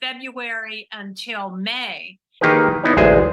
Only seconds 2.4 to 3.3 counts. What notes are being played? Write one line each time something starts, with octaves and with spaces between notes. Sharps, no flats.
D#3 A#3 D#4 G4 G#4 B4
B3 D#4 E4 C#5
A1 D2 G#3 G#4 C5 G#5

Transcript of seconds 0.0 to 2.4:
February until May,